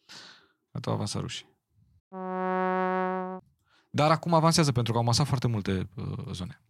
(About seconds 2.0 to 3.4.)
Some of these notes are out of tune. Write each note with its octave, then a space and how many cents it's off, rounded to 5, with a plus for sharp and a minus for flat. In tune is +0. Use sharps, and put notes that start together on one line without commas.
F#3 +0